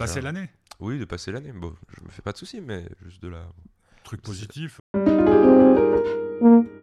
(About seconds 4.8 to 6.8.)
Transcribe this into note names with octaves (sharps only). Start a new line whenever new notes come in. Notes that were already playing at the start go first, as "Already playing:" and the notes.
G3
D#4
F4
G#4
G4
C4 G4
G#4
A#4
A#4
A#3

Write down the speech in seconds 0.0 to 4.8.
passer l'année Oui, de passer l'année. Bon, je me fais pas de soucis, mais juste de la. Truc positif.